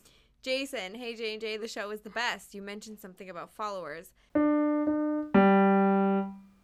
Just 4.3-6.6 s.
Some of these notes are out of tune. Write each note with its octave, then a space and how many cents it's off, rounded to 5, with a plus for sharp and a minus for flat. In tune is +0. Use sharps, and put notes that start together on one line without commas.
D4 +25
D4 +45
G3 -5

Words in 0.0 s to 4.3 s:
Jason, hey J and J, the show is the best. You mentioned something about followers.